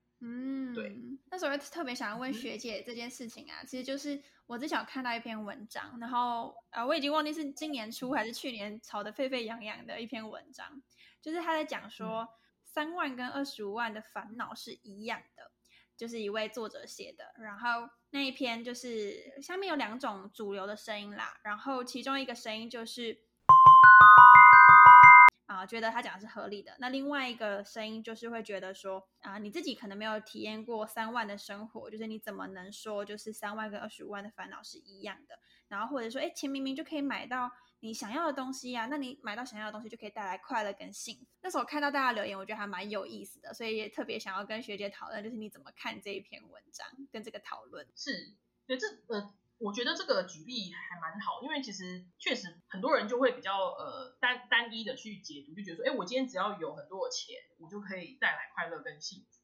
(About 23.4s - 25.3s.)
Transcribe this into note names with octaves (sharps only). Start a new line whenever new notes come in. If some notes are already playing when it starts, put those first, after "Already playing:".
C6
C6
F#6
D#6
B5
C7
G6
D#6
B5
C7